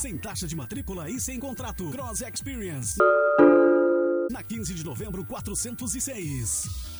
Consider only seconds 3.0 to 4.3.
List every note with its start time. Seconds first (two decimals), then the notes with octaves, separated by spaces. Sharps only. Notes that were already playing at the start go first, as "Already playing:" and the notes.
Already playing: F#4 A4 D5 D#6 F6
3.38 D4 F4 A4 C5